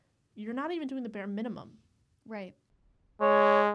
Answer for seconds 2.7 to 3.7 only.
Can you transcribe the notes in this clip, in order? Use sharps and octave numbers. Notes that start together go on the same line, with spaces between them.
G#3 C#5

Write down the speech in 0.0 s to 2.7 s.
you're not even doing the bare minimum. right.